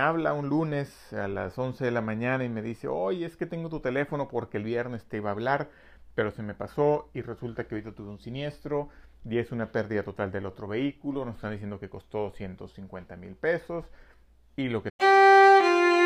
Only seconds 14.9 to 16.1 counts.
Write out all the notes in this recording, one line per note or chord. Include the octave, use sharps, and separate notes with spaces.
G4
F4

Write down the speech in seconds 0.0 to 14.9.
habla un lunes a las 11 de la mañana y me dice, oye, es que tengo tu teléfono porque el viernes te iba a hablar, pero se me pasó y resulta que ahorita tuve un siniestro y es una pérdida total del otro vehículo, nos están diciendo que costó 150 mil pesos y lo que